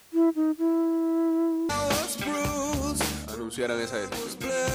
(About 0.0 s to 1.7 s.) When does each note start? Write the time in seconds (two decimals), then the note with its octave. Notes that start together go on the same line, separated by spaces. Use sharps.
0.13 E4
0.35 D#4
0.58 E4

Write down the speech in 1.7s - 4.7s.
anunciaran esa decisión.